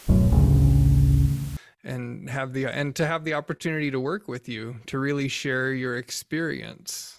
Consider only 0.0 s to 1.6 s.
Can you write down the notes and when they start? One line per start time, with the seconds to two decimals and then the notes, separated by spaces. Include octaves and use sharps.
0.08 D1 B1 F#2 A2
0.32 A1 D2 C#3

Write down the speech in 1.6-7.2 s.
and have the and to have the opportunity to work with you to really share your experience.